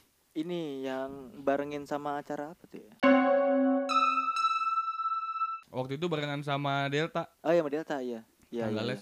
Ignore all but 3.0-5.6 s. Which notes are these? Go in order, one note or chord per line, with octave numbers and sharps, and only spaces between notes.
C4 C#5 F#5
D#6 E6
E6